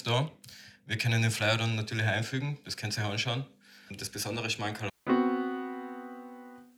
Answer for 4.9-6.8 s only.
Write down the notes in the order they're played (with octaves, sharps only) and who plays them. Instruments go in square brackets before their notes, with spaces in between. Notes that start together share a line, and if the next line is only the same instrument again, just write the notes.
[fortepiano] B3 C4 F#4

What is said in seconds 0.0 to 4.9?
da. Wir können den Flyer dann natürlich einfügen, das könnt ihr euch anschauen. Und das besondere Schmankerl